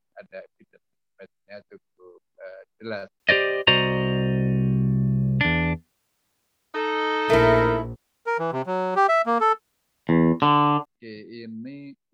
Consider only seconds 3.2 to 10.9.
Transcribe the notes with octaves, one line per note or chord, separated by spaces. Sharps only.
G4 C5 D5 D#5
C2 F#4 C5 D5 D#5 A#5
E2 D4
D#4 A4
A#1 A3 E4 A#4
A#4
E3
C3
F#3
G4
E5
A#3
A4
E2
D3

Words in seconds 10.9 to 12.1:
Ini